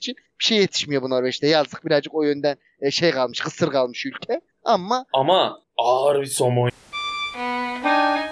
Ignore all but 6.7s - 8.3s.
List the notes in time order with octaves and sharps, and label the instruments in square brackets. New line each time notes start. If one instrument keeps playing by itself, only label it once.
[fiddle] D6
B3
[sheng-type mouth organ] D4 G5 [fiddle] D#4 G#5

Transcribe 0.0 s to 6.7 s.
için bir şey yetişmiyor bu Norveç'te. Yazlık birazcık o yönden e, şey kalmış, kısır kalmış ülke. Ama Ama Ağır bir somon